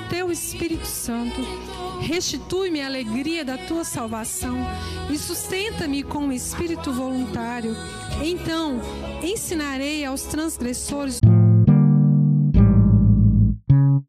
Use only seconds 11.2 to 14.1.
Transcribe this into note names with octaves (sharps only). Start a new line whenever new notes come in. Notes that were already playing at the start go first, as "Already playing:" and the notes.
A2 F3
D3 G3 A#3
A1 G#2 C3 G3
C#3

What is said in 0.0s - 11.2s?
teu Espírito Santo. Restitui-me a alegria da tua salvação e sustenta-me com um espírito voluntário. Então ensinarei aos transgressores